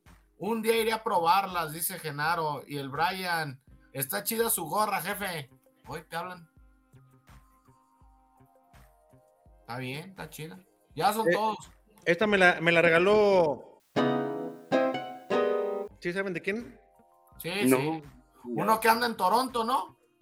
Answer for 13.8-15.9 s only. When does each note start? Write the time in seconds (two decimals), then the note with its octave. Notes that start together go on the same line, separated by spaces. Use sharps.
13.96 C#3 E3 B3 D#4 F#5 B5
14.72 C4 E4 C5 D#5 E5
14.94 F#5
15.30 G3 G#3 B3 A#4 D#5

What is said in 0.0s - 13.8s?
Un día iré a probarlas, dice Genaro. Y el Brian, está chida su gorra, jefe. Hoy te hablan. Está bien, está chida. Ya son Eh, todos. Esta me la, me la regaló.